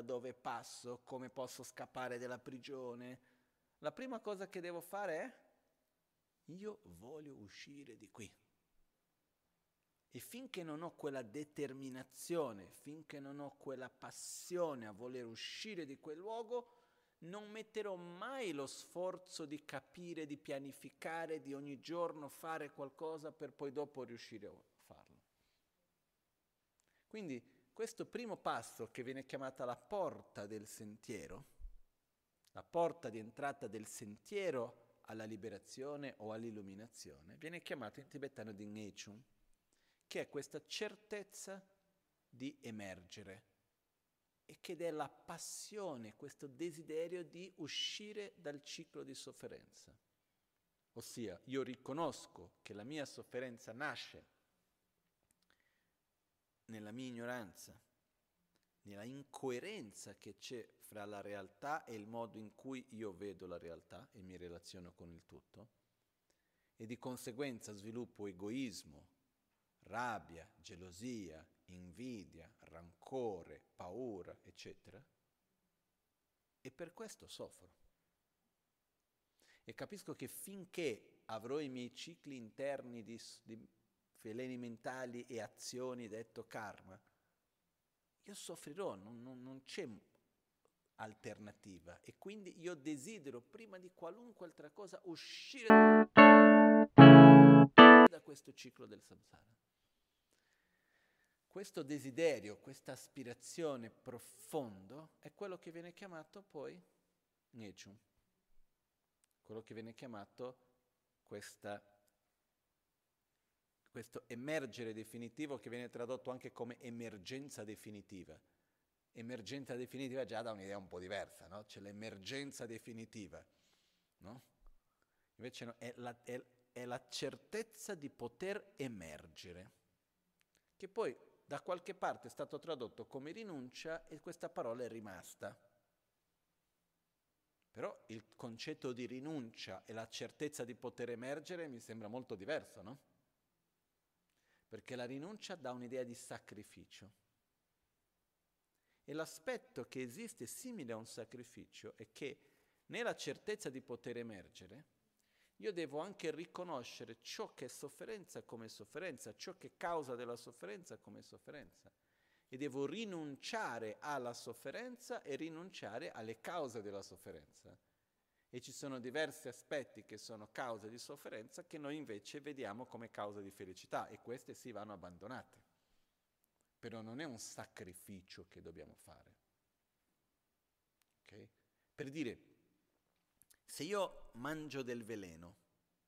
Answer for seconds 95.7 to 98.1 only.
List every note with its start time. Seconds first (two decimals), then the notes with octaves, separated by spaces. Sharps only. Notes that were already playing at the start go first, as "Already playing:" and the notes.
Already playing: A3 D4 F#4
96.17 A3 D4 A4 C#5
96.98 C#3 E3 A3 C#4 E4
97.78 B3 E4 A4 D5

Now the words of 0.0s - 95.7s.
dove passo, come posso scappare dalla prigione, la prima cosa che devo fare è io voglio uscire di qui. E finché non ho quella determinazione, finché non ho quella passione a voler uscire di quel luogo, non metterò mai lo sforzo di capire, di pianificare, di ogni giorno fare qualcosa per poi dopo riuscire a farlo. Quindi questo primo passo che viene chiamata la porta del sentiero, la porta di entrata del sentiero alla liberazione o all'illuminazione, viene chiamato in tibetano di Ngechun che è questa certezza di emergere e che è la passione, questo desiderio di uscire dal ciclo di sofferenza. Ossia, io riconosco che la mia sofferenza nasce nella mia ignoranza, nella incoerenza che c'è fra la realtà e il modo in cui io vedo la realtà e mi relaziono con il tutto, e di conseguenza sviluppo egoismo, rabbia, gelosia, invidia, rancore, paura, eccetera. E per questo soffro. E capisco che finché avrò i miei cicli interni di, di veleni mentali e azioni detto karma, io soffrirò, non, non, non c'è alternativa. E quindi io desidero, prima di qualunque altra cosa, uscire